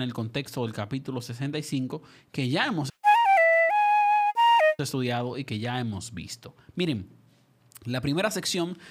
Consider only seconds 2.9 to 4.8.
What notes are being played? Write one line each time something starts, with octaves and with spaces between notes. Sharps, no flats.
G#5
A#5
G5
E5
G#5
A#5
D#5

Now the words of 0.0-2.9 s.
el contexto del capítulo 65 que ya hemos